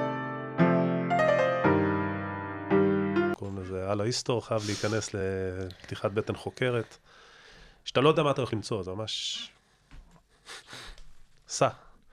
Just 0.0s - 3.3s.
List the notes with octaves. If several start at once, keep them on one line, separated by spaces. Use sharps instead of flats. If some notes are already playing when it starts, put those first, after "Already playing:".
Already playing: C3 D#3 A3 A4 D5
C3 F3 A3
F5
D#5
D5
C5
G2 D#3 G3 A#4
G2 D#3 G3 G4
F4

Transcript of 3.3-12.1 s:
קוראים לזה על ההיסטור, חייב להיכנס לפתיחת בטן חוקרת. שאתה לא יודע מה אתה הולך למצוא, זה ממש... סע.